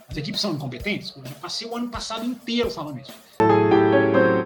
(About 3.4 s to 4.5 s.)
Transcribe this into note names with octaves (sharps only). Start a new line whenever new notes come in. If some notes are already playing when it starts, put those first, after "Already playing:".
Already playing: A2 F#3 A4 A5
G#4 G#5
A2 G4 G5
C#4 C#5
F#3 C4 C5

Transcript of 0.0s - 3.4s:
As equipes são incompetentes? Eu passei o ano passado inteiro falando isso.